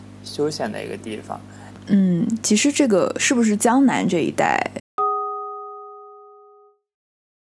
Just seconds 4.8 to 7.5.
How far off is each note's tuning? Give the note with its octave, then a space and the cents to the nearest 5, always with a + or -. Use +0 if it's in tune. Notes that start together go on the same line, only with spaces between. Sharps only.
G#4 -15 F#5 +40 D#6 +0